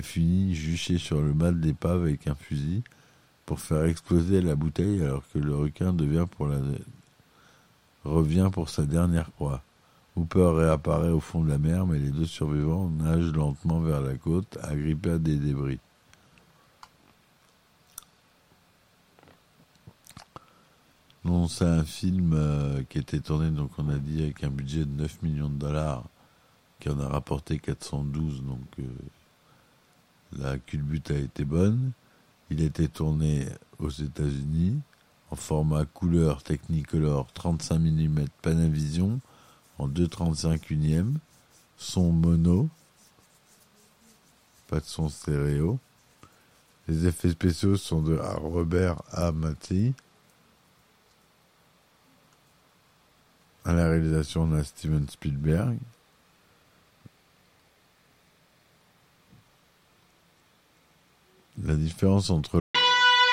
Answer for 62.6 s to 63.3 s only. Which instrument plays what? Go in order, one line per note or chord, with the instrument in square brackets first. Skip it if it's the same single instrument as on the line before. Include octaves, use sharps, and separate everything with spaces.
[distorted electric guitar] B4